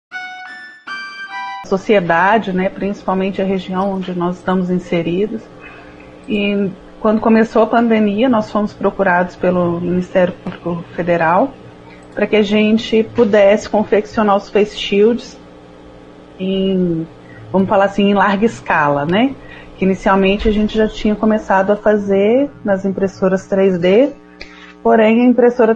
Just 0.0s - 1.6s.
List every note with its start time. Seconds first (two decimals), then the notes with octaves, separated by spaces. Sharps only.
0.12 F#5
0.47 A6
0.87 D6 G6
1.29 G5 B5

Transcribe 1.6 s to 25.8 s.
sociedade, né, principalmente a região onde nós estamos inseridos. E quando começou a pandemia, nós fomos procurados pelo Ministério Público Federal para que a gente pudesse confeccionar os face shields em, vamos falar assim, em larga escala, né? Que inicialmente a gente já tinha começado a fazer nas impressoras 3D, porém a impressora